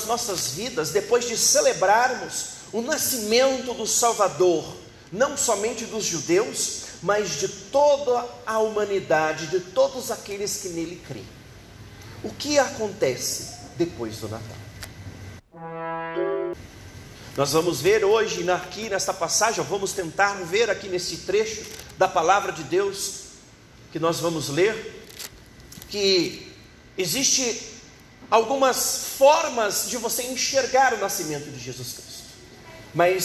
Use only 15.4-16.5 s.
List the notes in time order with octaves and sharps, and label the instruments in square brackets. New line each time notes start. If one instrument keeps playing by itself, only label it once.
[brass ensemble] E3
[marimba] F4 G4 C#5